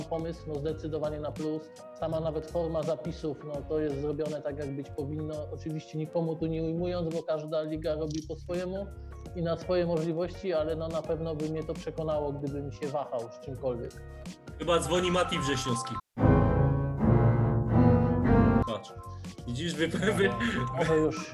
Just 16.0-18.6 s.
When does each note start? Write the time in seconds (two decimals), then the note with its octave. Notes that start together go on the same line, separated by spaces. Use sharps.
16.17 G#1 E2 A2 C#3 E3 C4
16.54 C#3
16.97 A1 D2 A#2 C#3
17.66 F#1 F2 A#2 E3 B3
18.22 G1 D2 C3 A3 A#3 C4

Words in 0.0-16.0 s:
pomysł, no zdecydowanie na plus. Sama nawet forma zapisów, no to jest zrobione tak, jak być powinno. Oczywiście nikomu tu nie ujmując, bo każda liga robi po swojemu i na swoje możliwości, ale no na pewno by mnie to przekonało, gdybym się wahał z czymkolwiek. Chyba dzwoni Mati Wrześniowski,